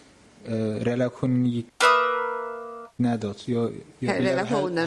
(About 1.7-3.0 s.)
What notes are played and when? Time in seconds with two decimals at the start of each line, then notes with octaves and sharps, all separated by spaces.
1.81 A#3 B4 E5 D#6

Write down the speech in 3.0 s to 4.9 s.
nedåt. Jag, jag relationen